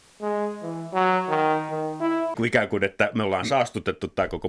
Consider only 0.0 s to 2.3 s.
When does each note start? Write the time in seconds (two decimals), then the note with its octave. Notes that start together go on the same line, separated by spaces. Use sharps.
0.21 G#3
0.62 E3
0.93 F#3
1.28 D#3
1.70 D#3
2.00 E4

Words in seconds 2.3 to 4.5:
kuin ikään kuin, että me ollaan saastutettu tämä koko